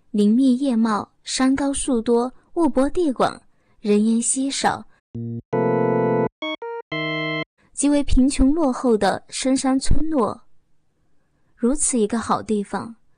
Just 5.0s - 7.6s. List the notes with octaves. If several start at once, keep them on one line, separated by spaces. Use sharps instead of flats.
A#2
C3 F3 A3 A#3 A4 B4
D#4 C#6
A#4
D#3 E5 C6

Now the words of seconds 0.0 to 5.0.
林密叶茂、山高树多、物博地广、人烟稀少、